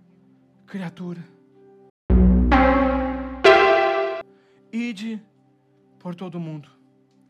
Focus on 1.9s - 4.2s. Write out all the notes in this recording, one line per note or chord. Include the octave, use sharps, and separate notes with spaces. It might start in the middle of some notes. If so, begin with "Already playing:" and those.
B1
C4 C#4
F4 G4 E5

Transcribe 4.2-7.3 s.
Ide por todo mundo.